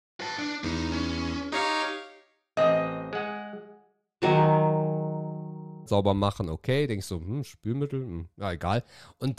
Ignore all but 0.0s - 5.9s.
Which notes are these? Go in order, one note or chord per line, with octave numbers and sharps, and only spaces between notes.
B4 A5
D4
E2 D#4
C#4
D#4 G4 C#5 F5
A1 C4 D#5
G#3 F#5
D#3 F#3 G#3